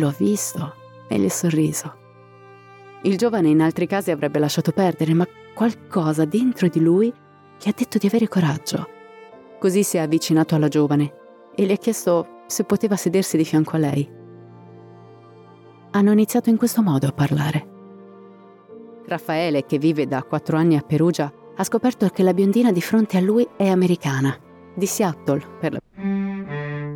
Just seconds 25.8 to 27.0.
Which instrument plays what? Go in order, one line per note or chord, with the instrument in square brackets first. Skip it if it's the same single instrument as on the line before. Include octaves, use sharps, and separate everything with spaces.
[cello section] G3
D3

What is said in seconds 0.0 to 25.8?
lo ha visto e gli è sorriso. Il giovane in altri casi avrebbe lasciato perdere, ma qualcosa dentro di lui gli ha detto di avere coraggio. Così si è avvicinato alla giovane e le ha chiesto se poteva sedersi di fianco a lei hanno iniziato in questo modo a parlare. Raffaele, che vive da quattro anni a Perugia, ha scoperto che la biondina di fronte a lui è americana, di Seattle per la